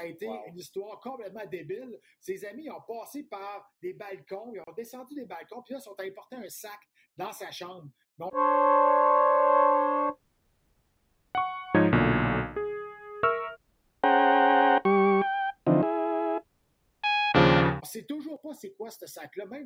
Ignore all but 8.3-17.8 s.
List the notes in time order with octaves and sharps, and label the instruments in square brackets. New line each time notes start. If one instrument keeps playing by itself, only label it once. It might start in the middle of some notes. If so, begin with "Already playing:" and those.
[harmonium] D4 C5 C#5
[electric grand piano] F#5 C#6
G#2 F3 D#4 C#5 G#6
B1 A#2 D3 F#3
G#4
A#4 E5 C#6 E6 F6
[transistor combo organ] C#4 G#4 C5 F#5 G5 A#5
G3 G4 C#6
G5
D3 E3 F3 C4 D#4
E4 G#4
[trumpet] G#5
[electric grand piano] D#2 C#3 F3 [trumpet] D4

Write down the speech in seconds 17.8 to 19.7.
ne sait toujours pas c'est quoi ce sac-là. Même